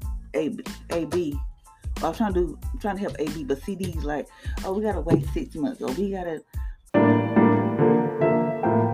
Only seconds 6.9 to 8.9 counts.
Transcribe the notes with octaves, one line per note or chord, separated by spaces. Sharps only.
A2 E3 G3 A#3 D4 D5
A2 E3 G3 A#3 D4
D3 F3 A#3
D3 F3 A#3 E5
A2 F3 A#3 G5